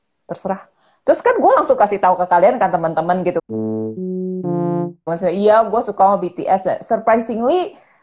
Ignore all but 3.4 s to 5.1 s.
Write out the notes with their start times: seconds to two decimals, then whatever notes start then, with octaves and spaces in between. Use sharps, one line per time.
3.50 A2 A3
3.97 F#3
4.43 D3 F3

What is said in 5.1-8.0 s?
Maksudnya iya gue suka sama BTS surprisingly